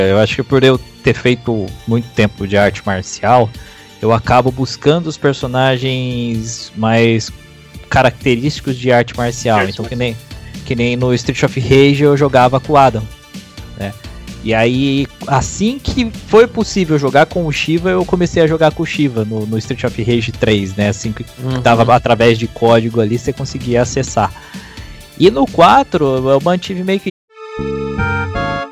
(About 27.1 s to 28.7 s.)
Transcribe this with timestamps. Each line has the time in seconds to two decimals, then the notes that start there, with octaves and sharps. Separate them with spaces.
27.28 A4 D#6
27.59 C#2
27.98 F#2 A#4 G5
28.35 G#1 D#2 A#2 C#4 C#5 F5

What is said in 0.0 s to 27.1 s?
Eu acho que por eu ter feito muito tempo de arte marcial, eu acabo buscando os personagens mais característicos de arte marcial. Arte Então, que nem, que nem no Street of Rage eu jogava com o Adam. Né? E aí, assim que foi possível jogar com o Shiva, eu comecei a jogar com o Shiva no, no Street of Rage 3, né? Assim que Uhum. dava através de código ali, você conseguia acessar. E no 4 eu mantive meio que